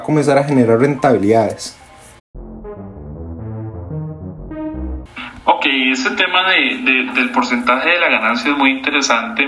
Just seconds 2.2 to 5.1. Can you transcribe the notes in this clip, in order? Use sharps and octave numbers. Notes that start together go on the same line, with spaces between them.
F1
G#3
G2
D2
E2
A2
F2
D#3
F#2
F#1
D#4
C2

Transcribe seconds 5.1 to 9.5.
Ok, ese tema de, del porcentaje de la ganancia es muy interesante,